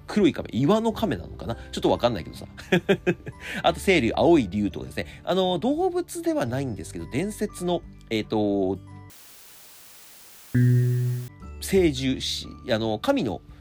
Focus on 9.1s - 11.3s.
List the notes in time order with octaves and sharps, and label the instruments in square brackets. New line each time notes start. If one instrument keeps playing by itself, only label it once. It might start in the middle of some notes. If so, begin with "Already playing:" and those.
[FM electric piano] B2